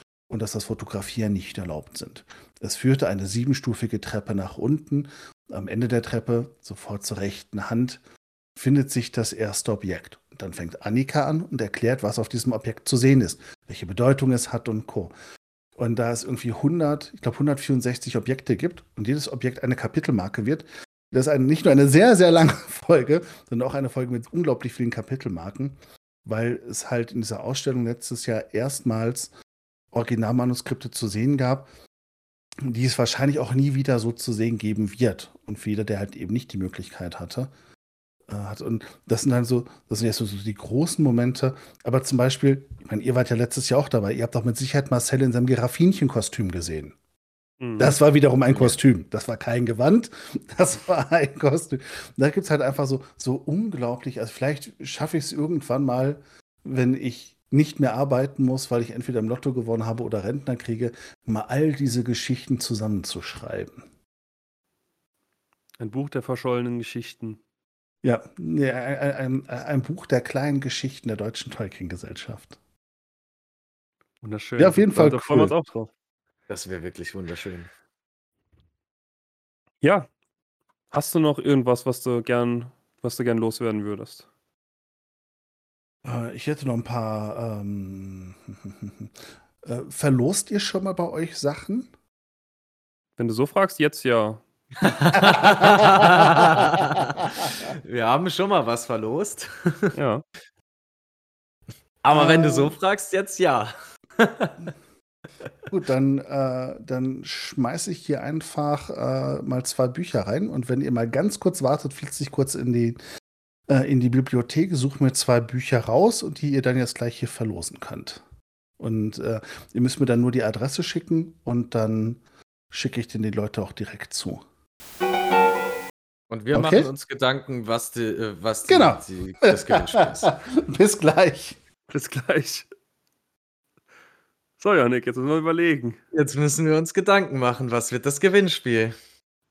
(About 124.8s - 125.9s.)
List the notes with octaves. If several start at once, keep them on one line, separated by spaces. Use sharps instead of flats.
F#4 B4 G5
F#5 G5
C#4 A#4 A5
B4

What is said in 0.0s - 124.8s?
und dass das Fotografieren nicht erlaubt sind. Es führte eine siebenstufige Treppe nach unten. Am Ende der Treppe, sofort zur rechten Hand, findet sich das erste Objekt. Und dann fängt Annika an und erklärt, was auf diesem Objekt zu sehen ist, welche Bedeutung es hat und Co. Und da es irgendwie 100, ich glaube 164 Objekte gibt und jedes Objekt eine Kapitelmarke wird, das ist eine, nicht nur eine sehr, sehr lange Folge, sondern auch eine Folge mit unglaublich vielen Kapitelmarken, weil es halt in dieser Ausstellung letztes Jahr erstmals Originalmanuskripte zu sehen gab, die es wahrscheinlich auch nie wieder so zu sehen geben wird. Und für jeder, der halt eben nicht die Möglichkeit hatte, äh, hat. Und das sind dann so, das sind jetzt so, die großen Momente. Aber zum Beispiel, ich meine, ihr wart ja letztes Jahr auch dabei. Ihr habt doch mit Sicherheit Marcel in seinem Giraffinienkostüm gesehen. Mhm. Das war wiederum ein Kostüm. Das war kein Gewand, das war ein Kostüm. Da gibt es halt einfach so, so unglaublich, also vielleicht schaffe ich es irgendwann mal, wenn ich nicht mehr arbeiten muss, weil ich entweder im Lotto gewonnen habe oder Rentner kriege, mal all diese Geschichten zusammenzuschreiben. Ein Buch der verschollenen Geschichten. Ja, ein, ein, ein, Buch der kleinen Geschichten der deutschen Tolkien-Gesellschaft. Wunderschön. Ja, auf jeden Fall. Da freuen wir uns auch drauf. Das wäre wirklich wunderschön. Ja. Hast du noch irgendwas, was du gern, was du gern loswerden würdest? Äh, ich hätte noch ein paar. Ähm, äh, verlost ihr schon mal bei euch Sachen? Wenn du so fragst, jetzt ja. Wir haben schon mal was verlost. Ja. Aber äh, wenn du so fragst, jetzt ja. Gut, dann, äh, dann schmeiße ich hier einfach äh, mal zwei Bücher rein und wenn ihr mal ganz kurz wartet, flitzt sich kurz in die, äh, in die Bibliothek, sucht mir zwei Bücher raus und die ihr dann jetzt gleich hier verlosen könnt. Und äh, ihr müsst mir dann nur die Adresse schicken und dann schicke ich den die Leute auch direkt zu.